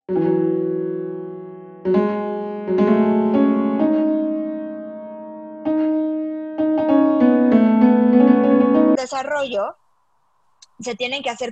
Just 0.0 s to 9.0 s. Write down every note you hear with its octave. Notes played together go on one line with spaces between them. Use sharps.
F#3
E3
F#3
F#3
G#3
F#3
G#3
A3
C#4
D#4
D#4
D#4
D#4
C#4
B3
A3
B3
B3
C#4
B3
C#4
B3
C#4
D#4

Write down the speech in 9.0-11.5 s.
desarrollo se tienen que hacer